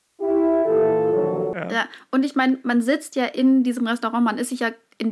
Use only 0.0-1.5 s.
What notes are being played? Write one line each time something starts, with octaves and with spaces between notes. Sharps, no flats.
E4 G4
A#2 E3 F4 A4
D3 D#3 F3 F#3